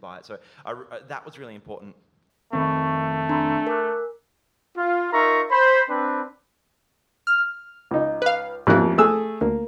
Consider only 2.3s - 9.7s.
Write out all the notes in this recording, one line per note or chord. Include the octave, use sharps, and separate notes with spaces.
F1 D#3 A3 C4 B5 C#6
D4 A#5 C6
A#4 G#5 D6 F#6
F4
D#4 F4 A#4 E5 A#5 C#6
C5 B5
C4 D4 B4
F6
C#2 D#4
B4 F5
A1 F2 G#2 A#3 F#6
A3 G#4 E6
D2 A#3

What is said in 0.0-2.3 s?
by it. So I, uh, that was really important.